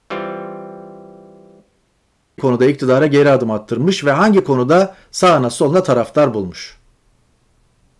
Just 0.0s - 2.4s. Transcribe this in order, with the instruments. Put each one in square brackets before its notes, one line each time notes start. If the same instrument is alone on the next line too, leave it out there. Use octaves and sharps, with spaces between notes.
[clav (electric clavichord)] E3 G3 C4 F4